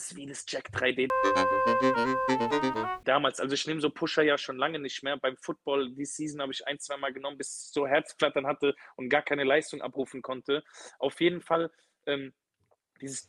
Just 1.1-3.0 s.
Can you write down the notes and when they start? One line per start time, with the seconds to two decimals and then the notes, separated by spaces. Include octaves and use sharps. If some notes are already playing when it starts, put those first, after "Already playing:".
Already playing: C5
1.24 G2
1.36 F#2
1.51 G2
1.66 A#2
1.82 C3 C5
1.94 A#2 A#4
2.05 C3 C5
2.28 C3 A4
2.40 A#2
2.51 D3 D#4
2.63 C3
2.75 A2 D#4
2.84 F#4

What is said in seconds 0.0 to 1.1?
ist wie das Jack 3D